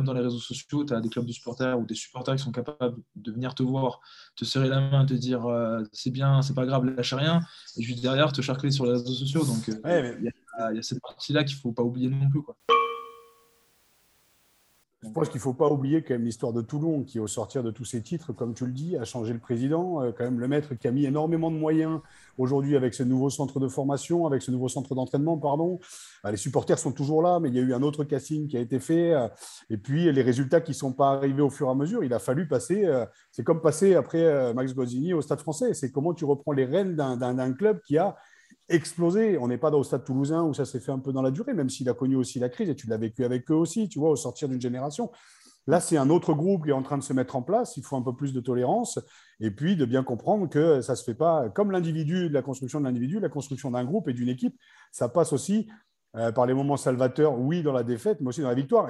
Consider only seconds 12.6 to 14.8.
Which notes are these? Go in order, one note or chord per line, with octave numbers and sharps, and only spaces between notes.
A#4 C#6 D6 D7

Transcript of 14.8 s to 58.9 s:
Je pense qu'il ne faut pas oublier quand même l'histoire de Toulon, qui au sortir de tous ces titres, comme tu le dis, a changé le président, euh, quand même le maître qui a mis énormément de moyens aujourd'hui avec ce nouveau centre de formation, avec ce nouveau centre d'entraînement, pardon. Euh, les supporters sont toujours là, mais il y a eu un autre casting qui a été fait, euh, et puis les résultats qui ne sont pas arrivés au fur et à mesure. Il a fallu passer, c'est comme passer après Max Gozzini au Stade français, c'est comment tu reprends les rênes d'un club qui a explosé. On n'est pas dans le stade toulousain où ça s'est fait un peu dans la durée, même s'il a connu aussi la crise et tu l'as vécu avec eux aussi, tu vois, au sortir d'une génération. Là, c'est un autre groupe qui est en train de se mettre en place. Il faut un peu plus de tolérance et puis de bien comprendre que ça ne se fait pas comme l'individu, la construction de l'individu, la construction d'un groupe et d'une équipe. Ça passe aussi euh, par les moments salvateurs, oui, dans la défaite, mais aussi dans la victoire.